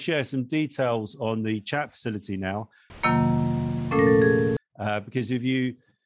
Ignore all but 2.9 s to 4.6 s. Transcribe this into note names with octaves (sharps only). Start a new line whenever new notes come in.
F2 C3 D#3 F#3 A#3
A#2 F3 A3 C#4 A4
A#4
A4
G#4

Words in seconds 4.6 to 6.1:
Uh, because if you